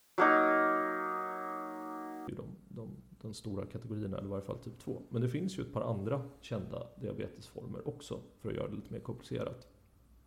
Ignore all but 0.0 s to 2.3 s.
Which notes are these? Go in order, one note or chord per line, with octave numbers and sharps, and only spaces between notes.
F#3 A#3 D#4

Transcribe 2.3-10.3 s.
ju de, de, de stora kategorierna, eller i varje fall typ 2. Men det finns ju ett par andra kända diabetesformer också, för att göra det lite mer komplicerat.